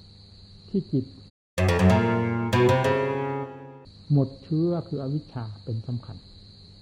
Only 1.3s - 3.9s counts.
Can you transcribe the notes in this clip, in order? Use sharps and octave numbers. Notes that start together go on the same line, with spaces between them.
F#2
F2
F#2
A#2
B2
C3
C#3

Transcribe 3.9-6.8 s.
หมดเชื้อคืออวิชชาเป็นสำคัญ